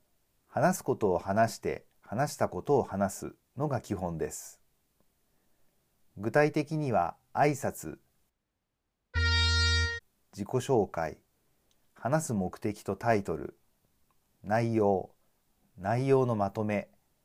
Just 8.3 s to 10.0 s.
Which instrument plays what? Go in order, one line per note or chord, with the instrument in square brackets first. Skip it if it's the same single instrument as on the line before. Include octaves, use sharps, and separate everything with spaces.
[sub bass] E2 [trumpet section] A#4